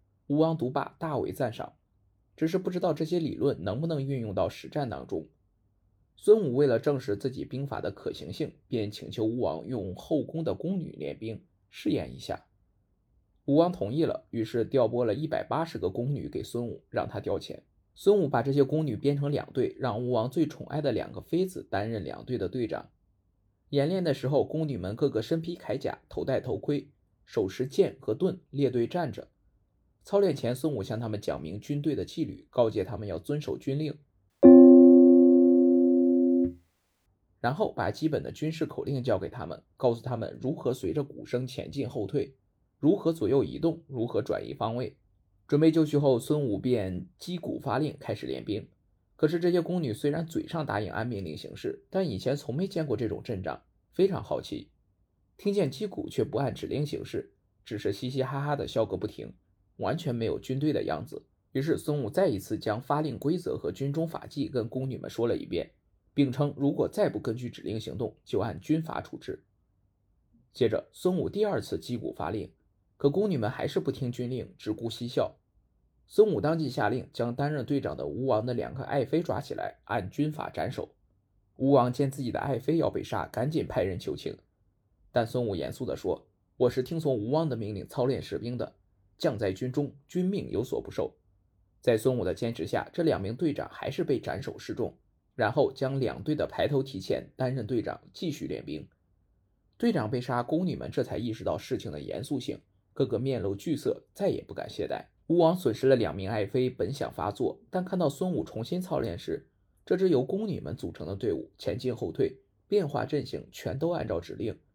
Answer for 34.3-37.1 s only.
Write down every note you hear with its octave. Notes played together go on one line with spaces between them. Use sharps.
C4 F4 C#5